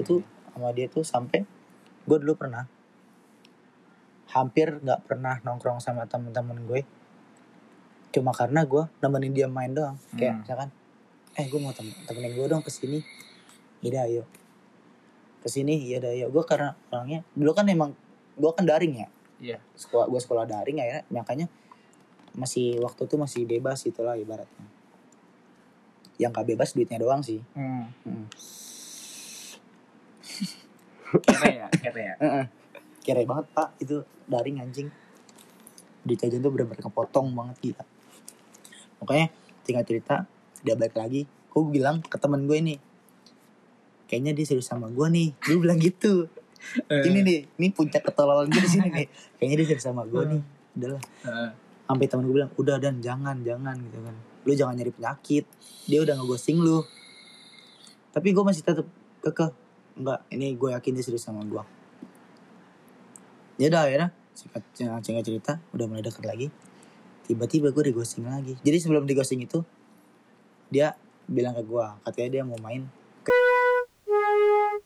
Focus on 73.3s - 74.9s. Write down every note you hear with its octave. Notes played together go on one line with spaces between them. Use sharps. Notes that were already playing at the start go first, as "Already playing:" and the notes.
Already playing: B4
G#4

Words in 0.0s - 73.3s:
tuh sama dia tuh sampai gue dulu pernah hampir nggak pernah nongkrong sama temen-temen gue cuma karena gue nemenin dia main doang kayak Hmm. misalkan eh gue mau tem temenin gue dong ke sini iya ayo ke sini iya dah ayo gue karena orangnya dulu kan emang gue kan daring ya Iya. sekolah gue sekolah daring akhirnya makanya masih waktu tuh masih bebas itulah ibaratnya yang gak bebas duitnya doang sih Hmm. Hmm. Kere ya, kere ya. Heeh. Kere banget pak itu daring anjing. Di jajan tuh bener-bener kepotong banget gila. Makanya tinggal cerita dia balik lagi. Gue bilang ke temen gue ini. kayaknya dia serius sama gue nih. Gue bilang gitu. Eh. ini nih ini puncak ketololan gue di sini nih. Kayaknya dia serius sama gue nih. Udahlah Heeh. sampai temen gue bilang udah dan jangan jangan gitu kan. Lu jangan nyari penyakit. Dia udah ngeghosting lu. Tapi gue masih tetap kekeh. Enggak ini gue yakin dia serius sama gue ya udah akhirnya singkat cerita udah mulai deket lagi. Tiba-tiba gue di ghosting lagi. Jadi sebelum di ghosting itu dia bilang ke gue katanya dia mau main ke